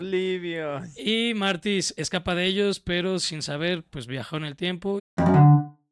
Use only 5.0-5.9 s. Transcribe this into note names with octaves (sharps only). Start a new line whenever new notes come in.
F2
F#2
D3